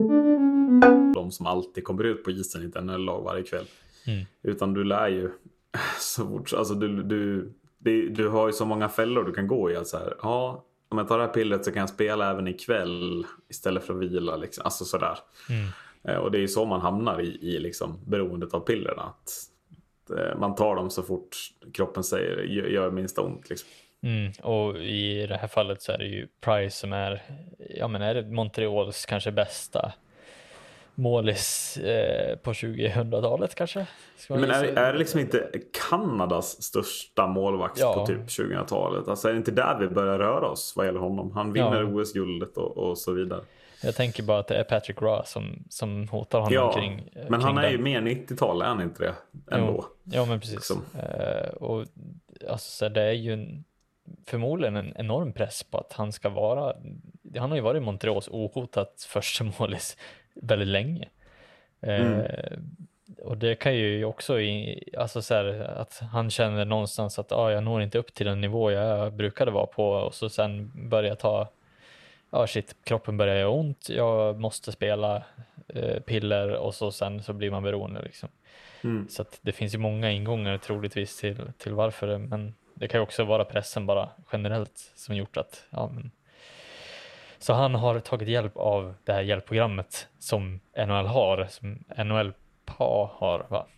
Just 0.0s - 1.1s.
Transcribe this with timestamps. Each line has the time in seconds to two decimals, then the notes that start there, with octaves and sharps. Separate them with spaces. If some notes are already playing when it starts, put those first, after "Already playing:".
Already playing: A3 A4
0.08 D4
0.22 D4
0.37 C#4
0.52 C#4
0.67 B3
0.82 B3 C#4 B4